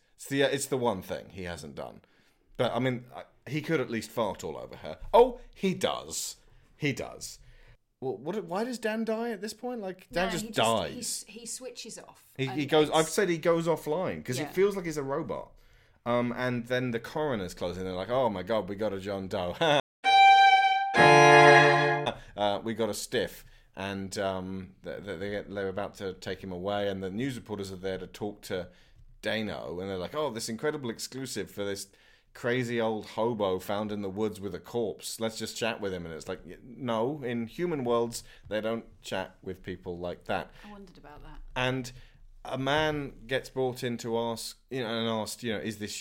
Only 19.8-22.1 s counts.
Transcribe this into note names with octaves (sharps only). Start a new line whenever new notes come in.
G5
D3 F4 G#5